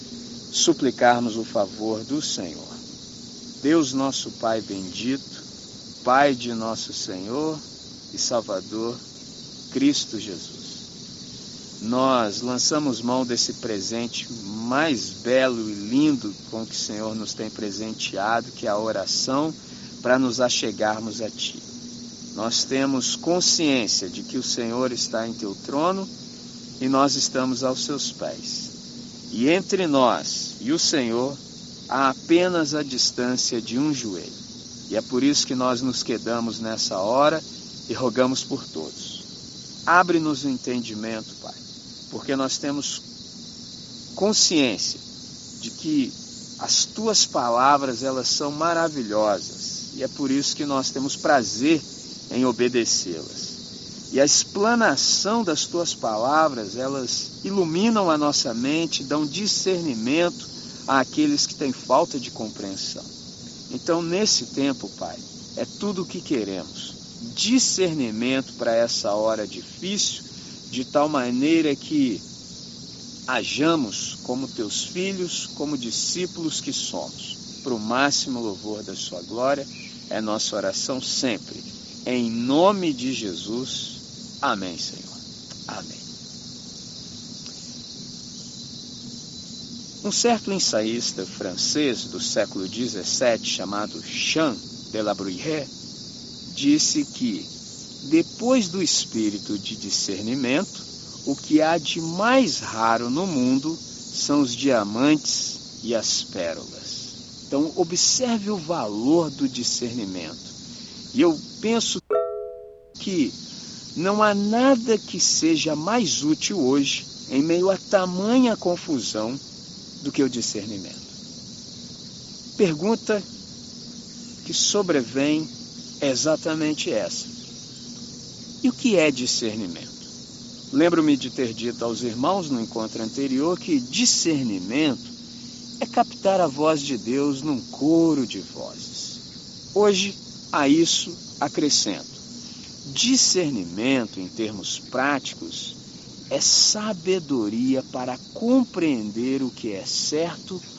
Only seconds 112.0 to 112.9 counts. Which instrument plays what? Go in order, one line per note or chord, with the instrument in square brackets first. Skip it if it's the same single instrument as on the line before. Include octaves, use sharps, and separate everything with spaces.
[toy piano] G#4 B4 E5